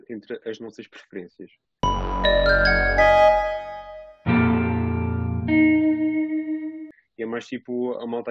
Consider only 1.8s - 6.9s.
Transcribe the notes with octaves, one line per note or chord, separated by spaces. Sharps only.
F#1 B5
D5 D#5
F6 G6
F#5 G#6
D#5 G#5 B6
F2 A#2 F3 A#3 G4 A4
D#4